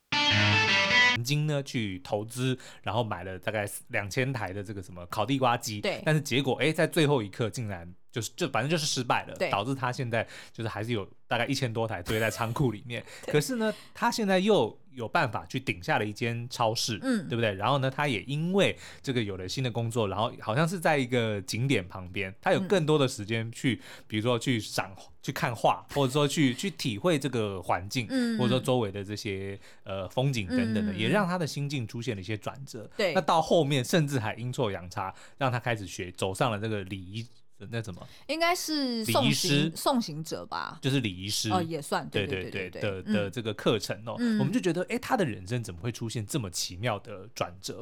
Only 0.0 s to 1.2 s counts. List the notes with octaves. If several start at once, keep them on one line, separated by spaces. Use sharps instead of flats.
D4
G#2
A4
G3
B3